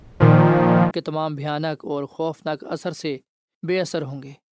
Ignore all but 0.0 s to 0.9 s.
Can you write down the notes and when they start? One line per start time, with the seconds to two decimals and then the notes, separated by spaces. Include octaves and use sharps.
0.20 A#2 D#3 F3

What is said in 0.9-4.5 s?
کے تمام بھیانک اور خوفناک اثر سے بے اثر ہوں گے۔